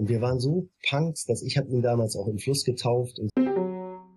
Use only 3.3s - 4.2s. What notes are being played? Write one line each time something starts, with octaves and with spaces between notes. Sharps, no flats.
C4
G4
F#3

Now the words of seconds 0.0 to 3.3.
Und wir waren so Punks, dass ich habe ihn damals auch im Fluss getauft und